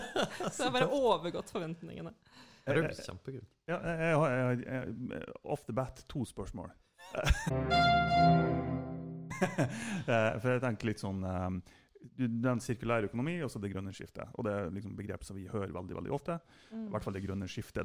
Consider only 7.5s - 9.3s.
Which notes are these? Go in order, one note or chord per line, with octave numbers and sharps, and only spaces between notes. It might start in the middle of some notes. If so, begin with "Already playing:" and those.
Already playing: D2 C3 E3
F5
E2 C3 E3 F5